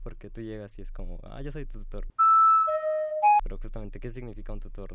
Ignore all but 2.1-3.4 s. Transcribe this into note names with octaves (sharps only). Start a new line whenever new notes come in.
E6
D#5
G#5